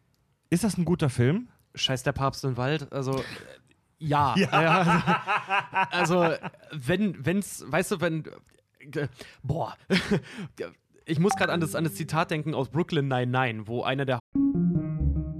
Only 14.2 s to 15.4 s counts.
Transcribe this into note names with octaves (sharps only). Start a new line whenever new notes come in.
C#4
F3
D#3
C#2
D#3